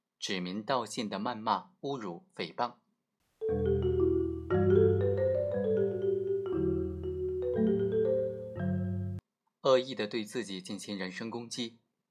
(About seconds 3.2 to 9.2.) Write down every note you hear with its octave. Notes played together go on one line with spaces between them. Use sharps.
A4
E2 B2 G3 B4
A4
G4
F#4
E4
G2 E3 G3 F#4
G4
A4
B4
C5
D5
A2 G3 B4
A4
G4
F#4
G4
G4
F#4
E2 D3 F#3 E4
F#4
F#4
B4
A2 F#3 A3 A4
G4
G4
A4
C5
G2 D3 F#3